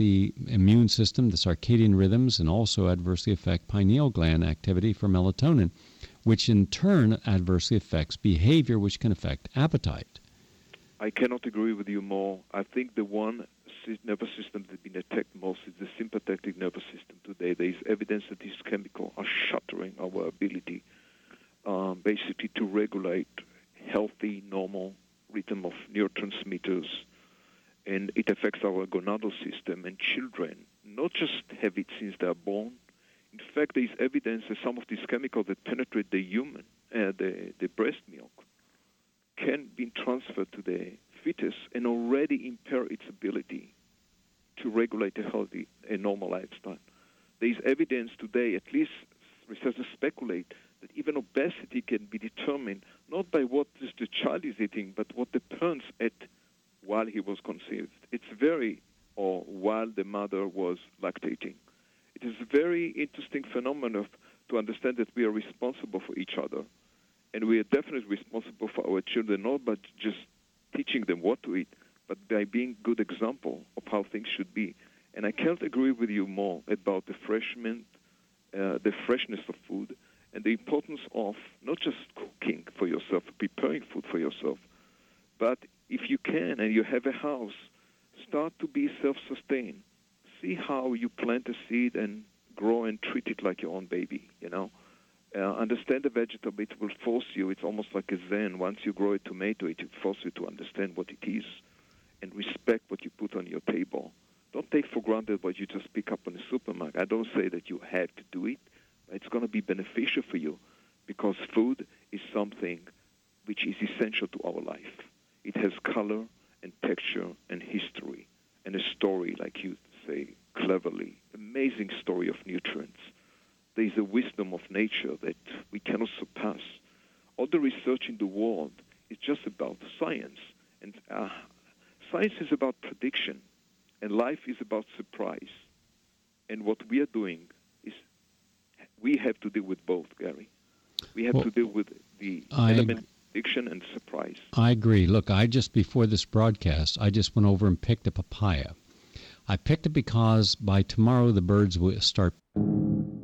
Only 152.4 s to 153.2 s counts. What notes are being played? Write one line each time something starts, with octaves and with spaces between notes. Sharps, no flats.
D#1 A1 G#2